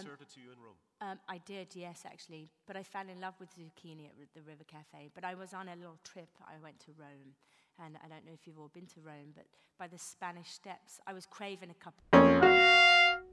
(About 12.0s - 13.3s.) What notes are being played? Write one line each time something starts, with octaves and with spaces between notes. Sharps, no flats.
F2 A#3 C#4
F#4 F5